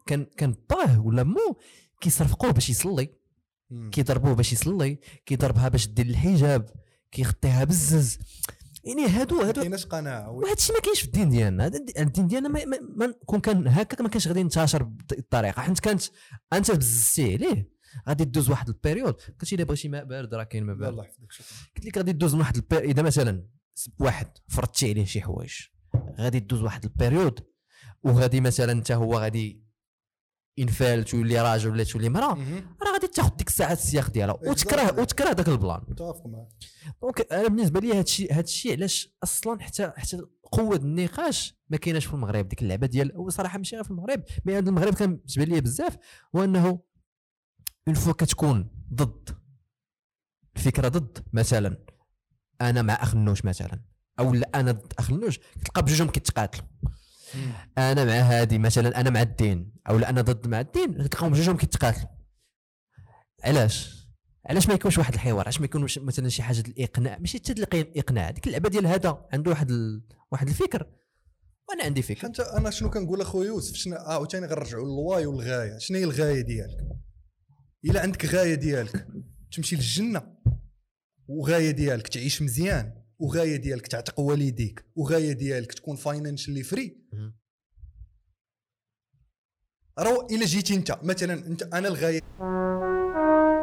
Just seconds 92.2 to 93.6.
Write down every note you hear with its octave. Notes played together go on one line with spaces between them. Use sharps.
F#3
F#4
D#4